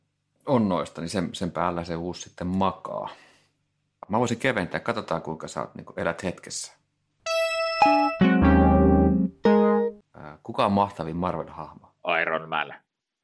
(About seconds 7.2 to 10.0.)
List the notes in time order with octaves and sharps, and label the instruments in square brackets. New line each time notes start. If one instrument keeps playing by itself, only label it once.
[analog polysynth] E5 E7
[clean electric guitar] D4 G#5
[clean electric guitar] F#3 G#3 C4 [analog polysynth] F#4
[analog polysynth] D#2 C#4 G4
[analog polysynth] G#3 [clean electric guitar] A#4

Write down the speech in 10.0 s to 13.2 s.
Kuka on mahtavin Marvel-hahmo? Iron Man